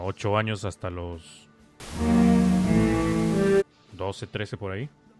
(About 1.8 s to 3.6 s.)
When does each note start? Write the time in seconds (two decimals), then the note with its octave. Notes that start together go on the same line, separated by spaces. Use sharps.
1.93 D#2 D#3 F#3 A#3
2.63 A#1 A2 E3 A3
3.32 G3